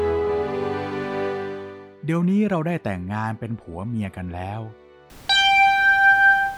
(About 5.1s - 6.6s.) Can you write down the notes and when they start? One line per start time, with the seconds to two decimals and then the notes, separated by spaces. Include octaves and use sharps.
5.29 G5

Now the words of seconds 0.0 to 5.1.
เดี๋ยวนี้เราได้แต่งงานเป็นผัวเมียกันแล้ว